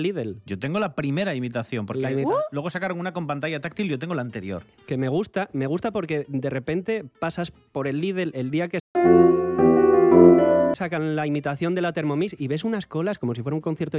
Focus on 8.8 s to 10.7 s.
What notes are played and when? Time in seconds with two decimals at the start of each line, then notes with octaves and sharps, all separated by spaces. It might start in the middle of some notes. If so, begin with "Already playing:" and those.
8.95 F4
9.05 F2 F#4
9.58 E2 G4
9.76 F#4
9.93 F4
10.11 F2 E4
10.38 D4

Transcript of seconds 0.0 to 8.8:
Lidl. Yo tengo la primera imitación, porque La imita- Uh. luego sacaron una con pantalla táctil y yo tengo la anterior. Que me gusta, me gusta porque de repente pasas por el Lidl el día que